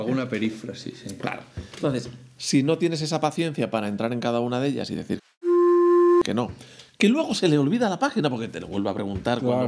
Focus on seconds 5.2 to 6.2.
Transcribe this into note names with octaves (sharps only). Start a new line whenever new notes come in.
F4